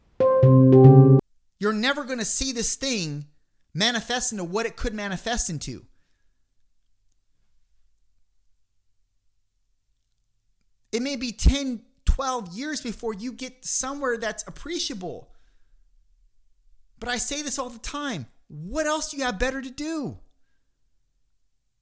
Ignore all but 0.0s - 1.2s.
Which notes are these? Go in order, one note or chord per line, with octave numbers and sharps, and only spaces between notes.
C5
C3
G4
C#3